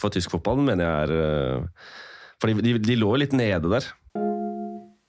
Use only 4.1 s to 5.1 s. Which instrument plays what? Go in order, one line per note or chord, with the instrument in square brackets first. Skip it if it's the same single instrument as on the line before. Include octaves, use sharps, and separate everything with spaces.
[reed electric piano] G#3 F4 F5